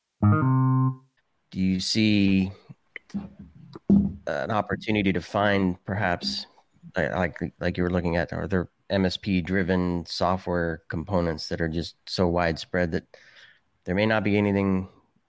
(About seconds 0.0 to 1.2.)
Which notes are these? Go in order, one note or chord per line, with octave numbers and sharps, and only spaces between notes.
G#2
D#3
C3